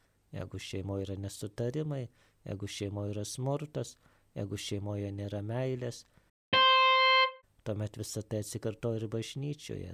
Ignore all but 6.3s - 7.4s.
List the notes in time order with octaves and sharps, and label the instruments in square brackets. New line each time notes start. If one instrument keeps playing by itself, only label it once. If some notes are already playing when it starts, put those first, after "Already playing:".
[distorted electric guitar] C5